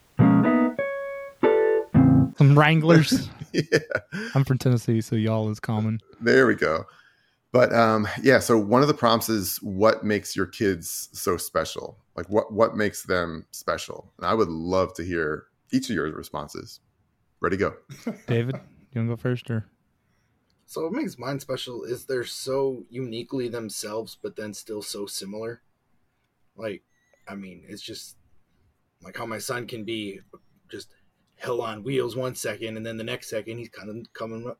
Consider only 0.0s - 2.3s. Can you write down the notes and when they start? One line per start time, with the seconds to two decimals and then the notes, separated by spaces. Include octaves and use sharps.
0.19 B2 F3 G#3 A#3 C#4
0.43 A#3 B3 D#4 A#4 E5
0.79 C#5
1.43 F4 G4 A4 B4 D5
1.94 E2 A2 C#3 C4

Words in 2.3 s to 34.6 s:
Some Wranglers. yeah. I'm from Tennessee, so y'all is common. There we go. But um, yeah, so one of the prompts is what makes your kids so special? Like what what makes them special? And I would love to hear each of your responses. Ready, go. David, you want to go first or? So what makes mine special is they're so uniquely themselves, but then still so similar. Like, I mean, it's just like how my son can be just hell on wheels one second, and then the next second he's kind of coming up